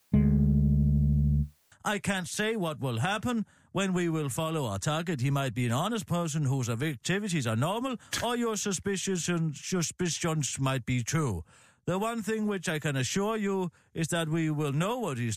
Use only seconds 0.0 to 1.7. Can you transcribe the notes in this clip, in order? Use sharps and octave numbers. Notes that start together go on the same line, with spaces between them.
D2 G#3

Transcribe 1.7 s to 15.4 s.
I can't say what will happen when we will follow our target. He might be an honest person whose activities are normal, or your suspicions, suspicions might be true. The one thing which I can assure you is that we will know what he's